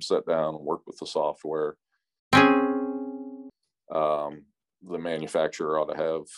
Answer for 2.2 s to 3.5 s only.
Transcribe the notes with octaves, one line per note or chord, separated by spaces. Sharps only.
C4 C#4 G#4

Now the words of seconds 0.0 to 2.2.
Sit down and work with the software.